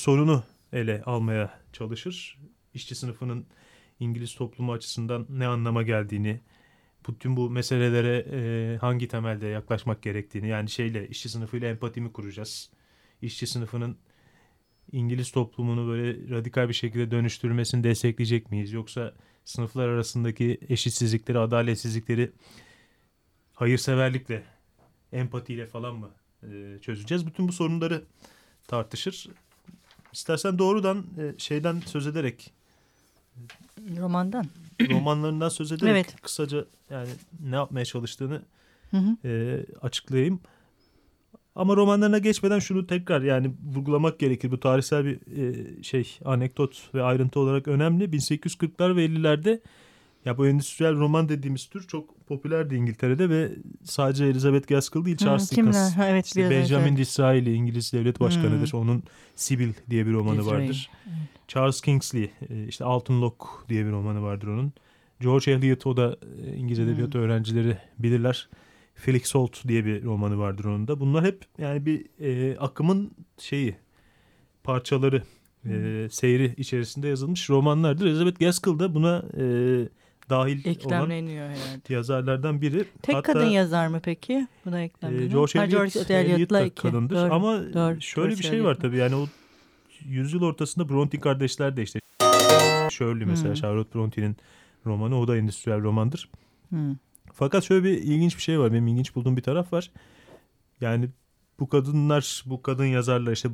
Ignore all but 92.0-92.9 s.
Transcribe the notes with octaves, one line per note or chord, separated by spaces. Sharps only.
F#2 D#5
E5
D#5
D#3
E5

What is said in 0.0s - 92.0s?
sorunu ele almaya çalışır. İşçi sınıfının İngiliz toplumu açısından ne anlama geldiğini, bütün bu meselelere e, hangi temelde yaklaşmak gerektiğini yani şeyle işçi sınıfıyla empatimi kuracağız. İşçi sınıfının İngiliz toplumunu böyle radikal bir şekilde dönüştürmesini destekleyecek miyiz? Yoksa sınıflar arasındaki eşitsizlikleri, adaletsizlikleri hayırseverlikle, empatiyle falan mı e, çözeceğiz? Bütün bu sorunları tartışır. İstersen doğrudan e, şeyden söz ederek romandan romanlarından söz ederek evet. kısaca yani ne yapmaya çalıştığını hı hı. E, açıklayayım. Ama romanlarına geçmeden şunu tekrar yani vurgulamak gerekir. Bu tarihsel bir e, şey anekdot ve ayrıntı olarak önemli. 1840'lar ve 50'lerde ya bu endüstriyel roman dediğimiz tür çok popülerdi İngiltere'de ve sadece Elizabeth Gaskell değil Charles hmm, Dickens. Ha, evet, işte Benjamin evet. Disraeli İngiliz devlet başkanıdır. Hmm. Onun Sibyl diye bir romanı Disraeli. vardır. Evet. Charles Kingsley e, işte Altın Lock diye bir romanı vardır onun. George Eliot o da e, İngiliz edebiyat hmm. öğrencileri bilirler. Felix Holt diye bir romanı vardır onun da. Bunlar hep yani bir e, akımın şeyi parçaları e, seyri içerisinde yazılmış romanlardır. Elizabeth Gaskell da buna e, dahil eklemleniyor olan herhalde. yazarlardan biri. Tek Hatta, kadın yazar mı peki? Buna eklemleniyor. E, George Eliot, Eliot da kadındır. Doğru, Ama doğru, şöyle George bir şey var tabii yani o yüzyıl ortasında Bronte kardeşler de işte